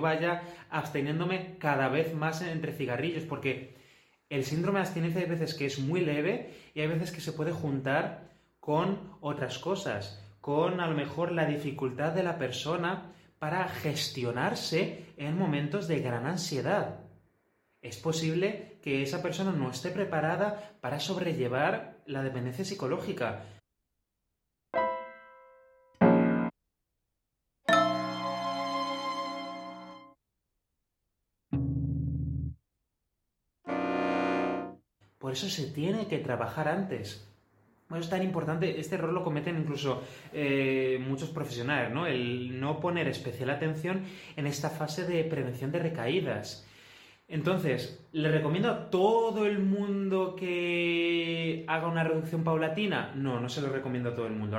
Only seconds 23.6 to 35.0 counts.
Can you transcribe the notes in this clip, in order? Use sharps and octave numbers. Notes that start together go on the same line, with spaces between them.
C5 E5 B5
A#1 D#2 F3 G#3 C#4
B1 C#4 E5 C6 E6
D#1 D#2 C3 C#4
F#2 B2 D4 D#4 F4